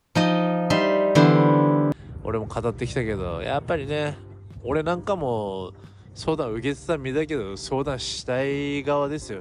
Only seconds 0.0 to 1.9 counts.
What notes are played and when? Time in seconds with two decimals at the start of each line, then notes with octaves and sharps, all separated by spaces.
0.15 F3 D#4 D#5
0.70 G3 D#4 E5 C6
1.15 D3 E3 B3 E4 C5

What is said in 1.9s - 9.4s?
俺も語ってきたけどやっぱりね俺なんかも相談受けてた身だけど相談したい側ですよ。